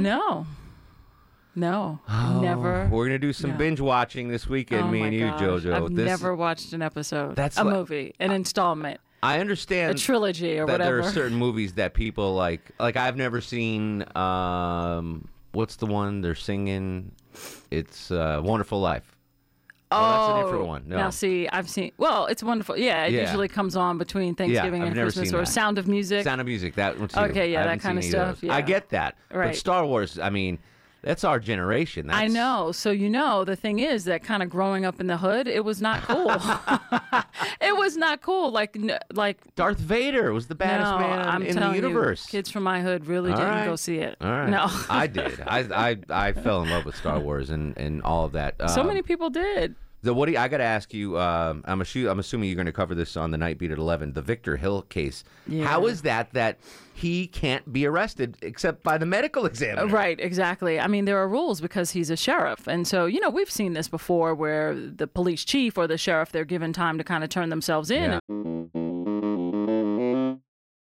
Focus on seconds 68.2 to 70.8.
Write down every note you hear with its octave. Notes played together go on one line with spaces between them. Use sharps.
G#2
E2
E2
F2
G#2
G#2
F2
G#2
A2
G#2
B2
C3